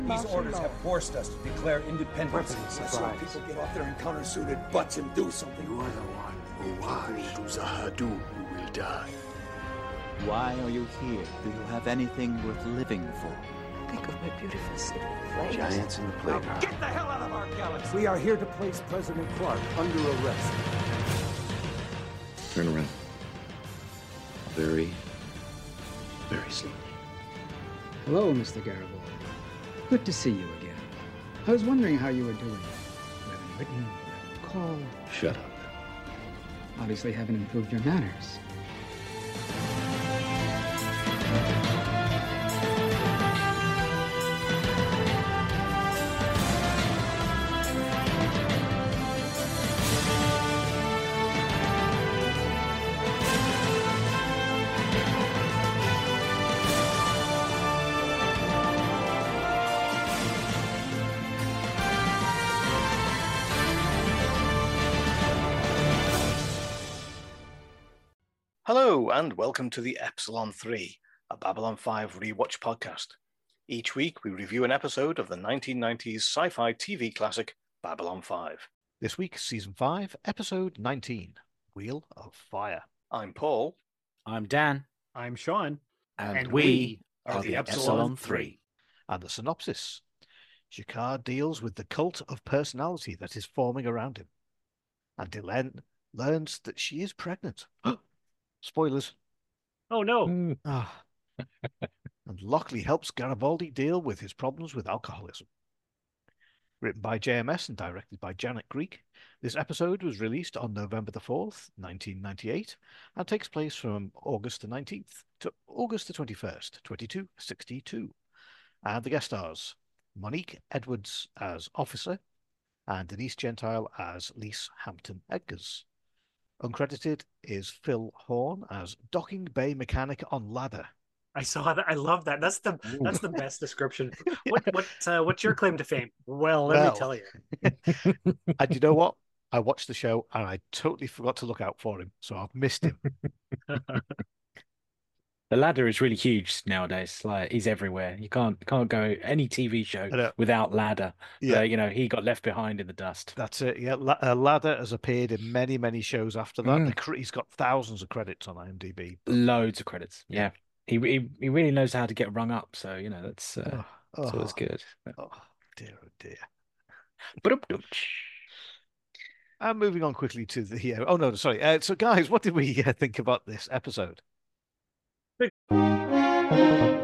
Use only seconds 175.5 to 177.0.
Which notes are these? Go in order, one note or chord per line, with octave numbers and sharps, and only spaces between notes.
G#2 D#4 G4
C#4 F4
D#3 C4 D#4
F3
D#3
A#2